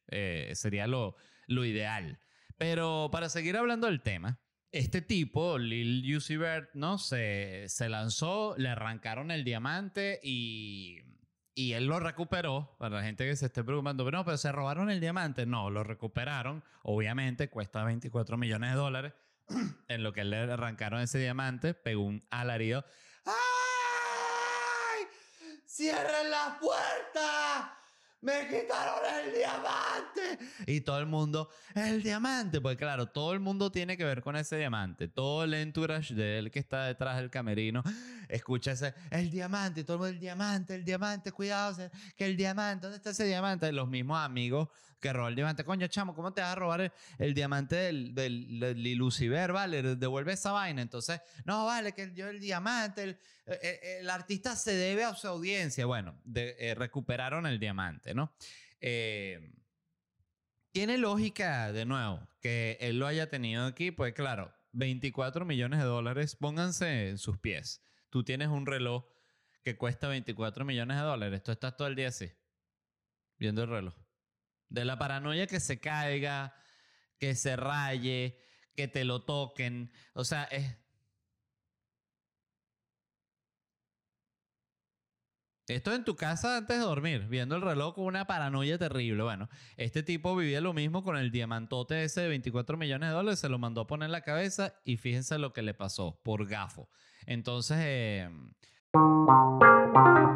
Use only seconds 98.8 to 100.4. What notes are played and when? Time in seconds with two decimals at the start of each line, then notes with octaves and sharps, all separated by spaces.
98.94 D#3
99.28 C3
99.61 A#3 G#4 C5
99.95 C3 G4
100.05 F4
100.16 D#4 G4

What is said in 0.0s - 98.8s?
Eh, sería lo, lo ideal. Pero para seguir hablando del tema, este tipo, Lil Uzi ¿no? Se, se lanzó, le arrancaron el diamante y y él lo recuperó, para la gente que se esté preocupando, pero no, pero se robaron el diamante. No, lo recuperaron. Obviamente cuesta 24 millones de dólares. en lo que le arrancaron ese diamante, pegó un alarido. ¡Ay! ¡Cierren la puerta! ¡Me quitaron el diamante! Y todo el mundo, el diamante. Pues claro, todo el mundo tiene que ver con ese diamante. Todo el entourage de él que está detrás del camerino escucha ese, el diamante. Todo el mundo, el diamante, el diamante, cuidado, que el diamante, ¿dónde está ese diamante? Los mismos amigos que roban el diamante. Coño, chamo, ¿cómo te vas a robar el, diamante del, del, Vale, devuelve esa vaina. Entonces, no, vale, que yo el diamante, el, el, artista se debe a su audiencia. Bueno, de, eh, recuperaron el diamante. ¿No? Eh, tiene lógica, de nuevo, que él lo haya tenido aquí, pues claro, 24 millones de dólares, pónganse en sus pies. Tú tienes un reloj que cuesta 24 millones de dólares, tú estás todo el día así, viendo el reloj. De la paranoia que se caiga, que se raye, que te lo toquen. O sea, es, Esto en tu casa antes de dormir, viendo el reloj con una paranoia terrible. Bueno, este tipo vivía lo mismo con el diamantote ese de 24 millones de dólares, se lo mandó a poner en la cabeza y fíjense lo que le pasó por gafo. Entonces, eh,